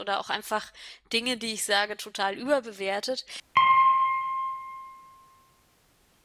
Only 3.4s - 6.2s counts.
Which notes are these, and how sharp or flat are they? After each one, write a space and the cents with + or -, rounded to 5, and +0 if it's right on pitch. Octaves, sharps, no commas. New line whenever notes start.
C6 +25